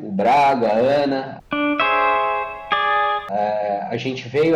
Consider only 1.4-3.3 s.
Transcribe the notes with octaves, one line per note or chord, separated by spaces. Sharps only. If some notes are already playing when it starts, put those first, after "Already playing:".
D4
G#4 C5 C#5 E5
G#4 D5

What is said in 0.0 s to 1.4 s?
o Braga, a Ana,